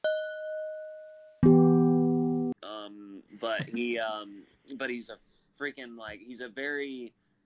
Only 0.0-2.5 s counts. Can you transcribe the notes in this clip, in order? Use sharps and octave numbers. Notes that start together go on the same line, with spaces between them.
D#5 F#6
E3 B3 G4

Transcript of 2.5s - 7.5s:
Um, but he, um, but he's a freaking like he's a very